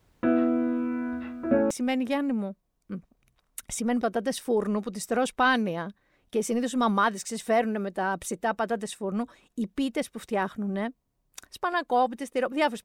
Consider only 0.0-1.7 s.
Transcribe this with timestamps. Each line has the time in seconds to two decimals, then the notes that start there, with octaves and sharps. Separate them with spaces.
0.23 B3 E4
1.43 E4
1.51 A3 C#4